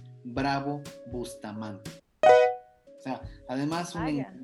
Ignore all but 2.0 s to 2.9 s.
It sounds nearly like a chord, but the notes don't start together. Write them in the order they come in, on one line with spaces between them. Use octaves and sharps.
D#5 F#5 B4